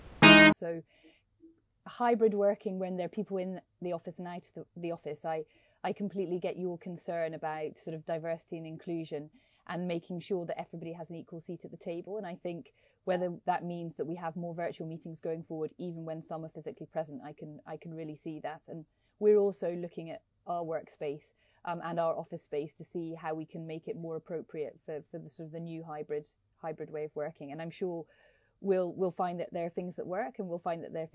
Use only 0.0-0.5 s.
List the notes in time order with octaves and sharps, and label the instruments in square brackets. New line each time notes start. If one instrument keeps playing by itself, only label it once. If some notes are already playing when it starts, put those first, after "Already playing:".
[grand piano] E3 G#3 [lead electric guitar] D#4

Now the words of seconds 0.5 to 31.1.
So hybrid working when there are people in the office and out of the, the office. I I completely get your concern about sort of diversity and inclusion and making sure that everybody has an equal seat at the table. And I think whether that means that we have more virtual meetings going forward, even when some are physically present, I can I can really see that. And we're also looking at our workspace um, and our office space to see how we can make it more appropriate for, for the sort of the new hybrid hybrid way of working. And I'm sure we'll we'll find that there are things that work and we'll find that there are